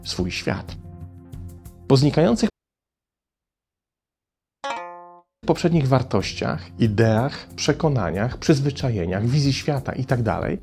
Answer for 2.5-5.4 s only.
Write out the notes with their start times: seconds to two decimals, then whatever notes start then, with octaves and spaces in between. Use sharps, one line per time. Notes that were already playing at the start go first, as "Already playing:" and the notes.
4.64 C#4
4.70 A#3
4.76 F3